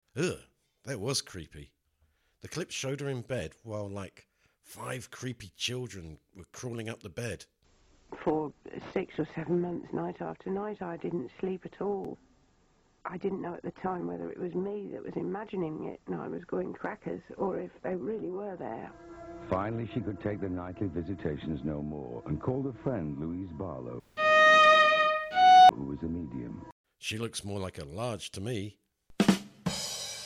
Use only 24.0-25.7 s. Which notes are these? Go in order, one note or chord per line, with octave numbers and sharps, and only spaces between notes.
D#5
F#5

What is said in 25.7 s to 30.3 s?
who was a medium. She looks more like a large to me.